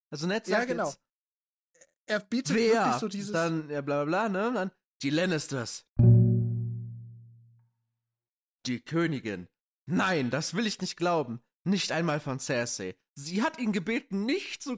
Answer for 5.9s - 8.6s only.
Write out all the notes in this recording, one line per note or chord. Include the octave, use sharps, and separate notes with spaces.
A#2 F#3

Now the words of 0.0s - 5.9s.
Also Ned sagt Ja, genau. jetzt, Er bietet wer? wirklich so dieses. Dann, ja, bla bla bla, ne? Dann, die Lannisters,